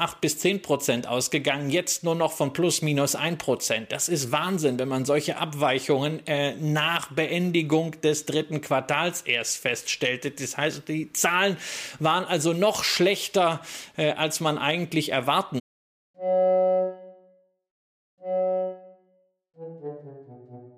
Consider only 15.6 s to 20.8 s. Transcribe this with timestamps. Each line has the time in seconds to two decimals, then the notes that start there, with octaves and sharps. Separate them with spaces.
16.17 F#3
18.20 F#3
19.56 E3
19.80 D3
20.02 C#3
20.25 B2
20.48 B2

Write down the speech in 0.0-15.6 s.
8 bis 10 Prozent ausgegangen, jetzt nur noch von plus minus 1 Prozent. Das ist Wahnsinn, wenn man solche Abweichungen äh, nach Beendigung des dritten Quartals erst feststellte. Das heißt, die Zahlen waren also noch schlechter, äh, als man eigentlich erwarten